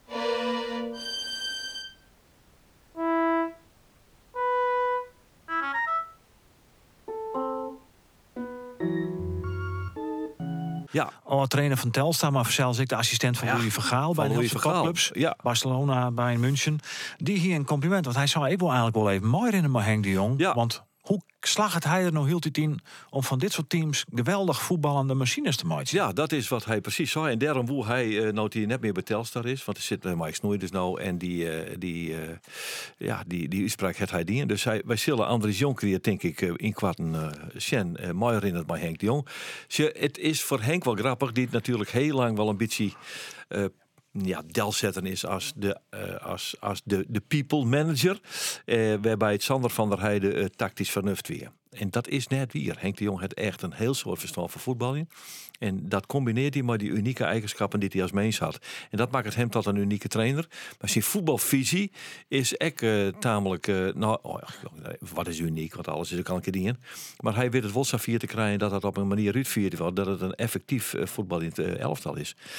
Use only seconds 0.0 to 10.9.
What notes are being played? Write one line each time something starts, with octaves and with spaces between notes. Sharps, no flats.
A#3 B4 D5
G6
E4
B4
E4
C#4
A#5
E5
A4
C4
B3
E3 F#3 E4 A#6
F2
F#2 C#6 F6
D#4 A4 A5
C#3 E3 F#5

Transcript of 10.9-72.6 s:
Ja. Al trainer van Telstar. Maar zelfs ik de assistent van Ja, Louis Vergaal. Bij de Louis Vergaal. Clubs. Ja. Barcelona bij München. Die hier een compliment. Want hij zou ik eigenlijk wel even mooi in maar Henk de Jong. Ja. Want hoe slag het hij er nou heel in om van dit soort teams geweldig voetballende machines te maken? Ja, dat is wat hij precies zei. En daarom hoe hij eh nou die net meer bij is. Want er zit uh, Mike Snoei dus nou. En die, eh, die, eh, ja, die, die uitspraak het hij die. Dus hij, wij zullen Andries hier denk ik eh, in kwarten Sjen uh, mooi herinnerd bij Henk de Jong. Het is voor Henk wel grappig. Die het natuurlijk heel lang wel een beetje... Ja, delzetten is als de, uh, als, als de, de people manager. Uh, waarbij het Sander van der Heijden uh, tactisch vernuft weer. En dat is net weer. Henk de Jong heeft echt een heel soort verstand voor voetballen. En dat combineert hij met die unieke eigenschappen die hij als mens had. En dat maakt het hem tot een unieke trainer. Maar zijn voetbalvisie is echt eh, tamelijk... eh, nou, oh, wat is uniek? Want alles is ook al een keer dingen. Maar hij weet het wel vier te krijgen dat het op een manier uitviert wordt. Dat het een effectief eh, voetbal in het elftal is.